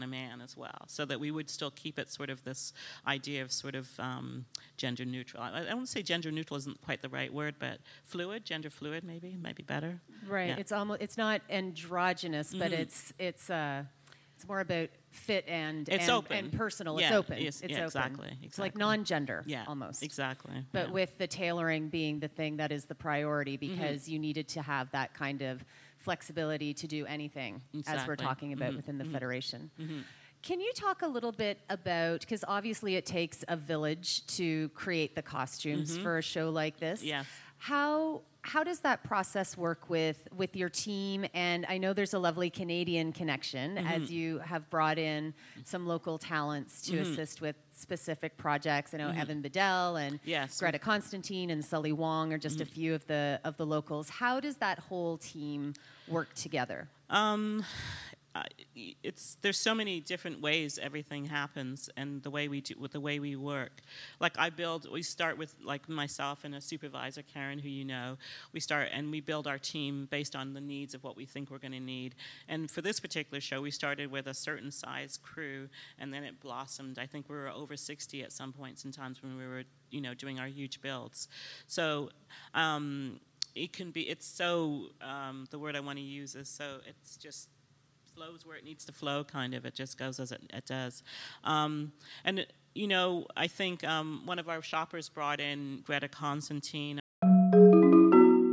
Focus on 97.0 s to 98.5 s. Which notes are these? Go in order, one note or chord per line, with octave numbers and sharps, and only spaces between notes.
F#3
F#3 G#4
E4
C#4
E4
B3 F#4